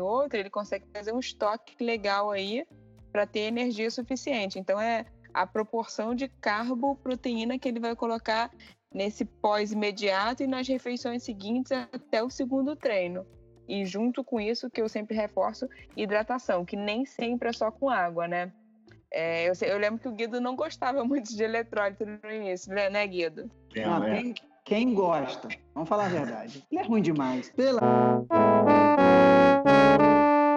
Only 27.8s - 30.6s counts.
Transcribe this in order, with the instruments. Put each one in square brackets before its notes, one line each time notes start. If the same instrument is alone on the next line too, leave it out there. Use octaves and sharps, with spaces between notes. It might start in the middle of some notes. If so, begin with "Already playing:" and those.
Already playing: [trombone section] B2 A3
A2 G#3 B3 E4
D4
A2 F#3 B3 C#4
D2 D3 G#3 C#4
D4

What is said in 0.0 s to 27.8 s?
outro, ele consegue fazer um estoque legal aí para ter energia suficiente. Então é a proporção de carbo-proteína que ele vai colocar nesse pós-imediato e nas refeições seguintes até o segundo treino. E junto com isso, que eu sempre reforço, hidratação, que nem sempre é só com água, né? É, eu, eu, lembro que o Guido não gostava muito de eletrólito no início, né, né Guido? É. quem, quem gosta? Vamos falar a verdade. Ele é ruim demais, pelo